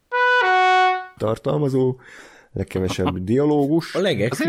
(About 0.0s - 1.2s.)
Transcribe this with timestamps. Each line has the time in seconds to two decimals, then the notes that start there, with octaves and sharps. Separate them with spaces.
0.13 B4
0.42 F#4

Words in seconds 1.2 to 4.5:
tartalmazó, legkevesebb dialógus. A Azért